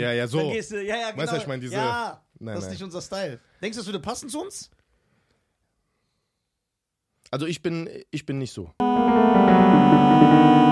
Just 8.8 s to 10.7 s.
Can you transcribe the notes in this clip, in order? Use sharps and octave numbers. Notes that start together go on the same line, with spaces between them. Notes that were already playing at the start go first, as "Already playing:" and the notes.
Already playing: G#3 B3
A#3
A#3
A3
G3
F#3
G3
D3
D3
D#3
D3
D#3